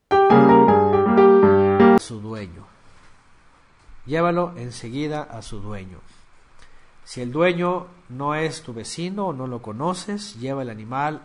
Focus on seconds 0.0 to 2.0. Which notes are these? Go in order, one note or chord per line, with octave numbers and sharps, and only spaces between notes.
G4 G5
C#3 G3 A#3 G#4 G#5
A#4 A#5
G2 G#4 G#5
G4 G5
G3 A#3
G4 G5
G2
G3 A#3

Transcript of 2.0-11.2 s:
su dueño. Llévalo enseguida a su dueño. Si el dueño no es tu vecino o no lo conoces, lleva el animal